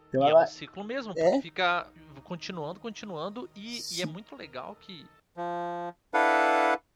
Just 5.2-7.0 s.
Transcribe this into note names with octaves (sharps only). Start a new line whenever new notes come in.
F3
D4 E4 A4 B4 F5 F#5